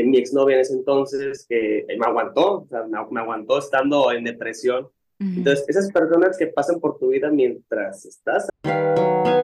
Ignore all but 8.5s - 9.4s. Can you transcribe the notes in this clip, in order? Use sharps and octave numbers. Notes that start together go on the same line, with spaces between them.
D#3 G3 B4 F5
F#3
B3 F5 G#5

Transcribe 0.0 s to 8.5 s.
mi exnovia en ese entonces, que me aguantó, o sea, me, aguantó estando en depresión. Entonces, esas personas que pasan por tu vida mientras estás